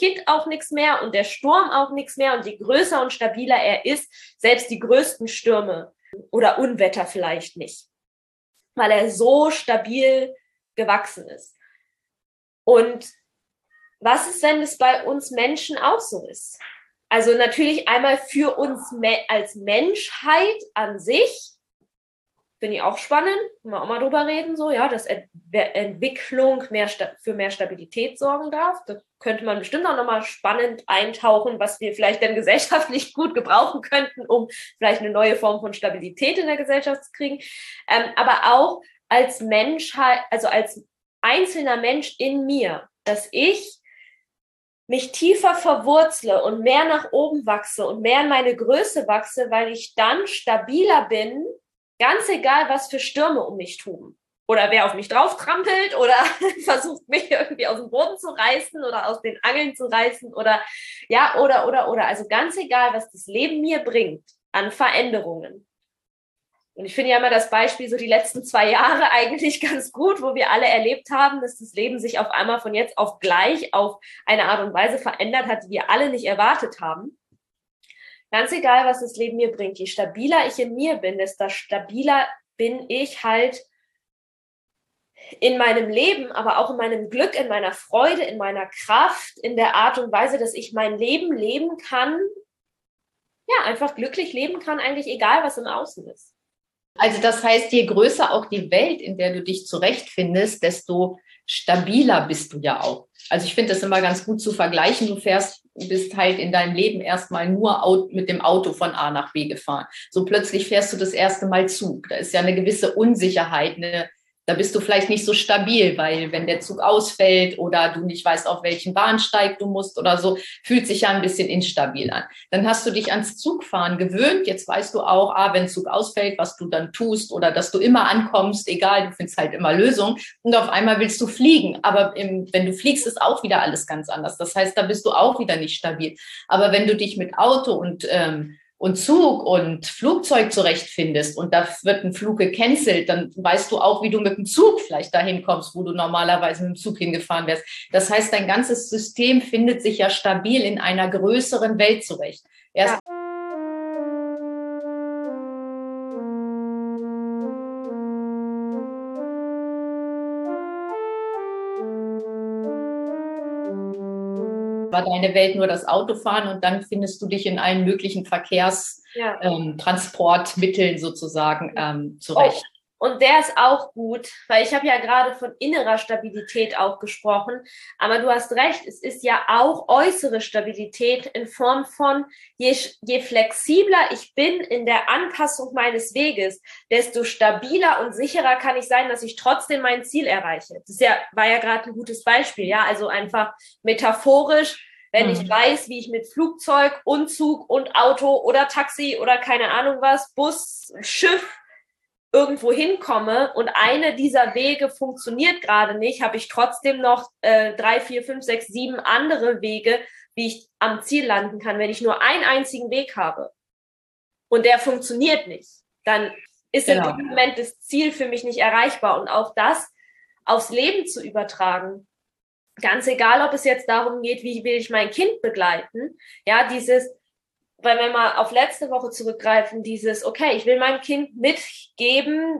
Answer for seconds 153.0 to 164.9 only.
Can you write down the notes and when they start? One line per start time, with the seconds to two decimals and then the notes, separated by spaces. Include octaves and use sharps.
153.08 F4
153.52 D#4
153.95 D4
154.38 D4
154.82 D4
155.26 C4
156.13 A#3
157.00 A#3
157.43 C4
157.86 A#3
158.74 C4
159.17 D4
160.47 F4
160.90 A4
161.34 G4
161.78 A3
162.22 A3
162.65 D4
163.08 D#4
163.38 D4
163.66 G3
163.95 G3
164.38 A3